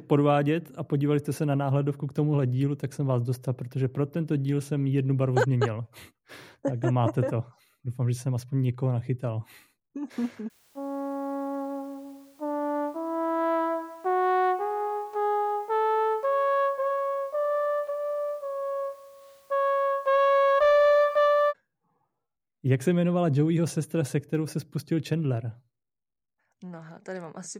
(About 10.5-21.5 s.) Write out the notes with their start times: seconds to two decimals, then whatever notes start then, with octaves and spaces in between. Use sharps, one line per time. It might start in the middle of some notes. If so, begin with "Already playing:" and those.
10.77 C#4
12.41 D4
12.96 E4
14.05 F#4
14.60 G#4
15.15 G#4
15.69 A4
16.24 C#5
16.78 C#5
17.33 D5
17.88 D5
18.42 C#5
19.51 C#5
20.07 C#5
20.61 D5
21.16 D5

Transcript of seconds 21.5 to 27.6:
Jak se jmenovala Joeyho sestra, se kterou se spustil Chandler? No, tady mám asi